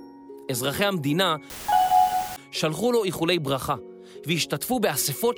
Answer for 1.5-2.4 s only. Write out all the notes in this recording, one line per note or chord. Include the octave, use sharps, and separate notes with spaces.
F#5 G#5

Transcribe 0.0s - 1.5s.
אזרחי המדינה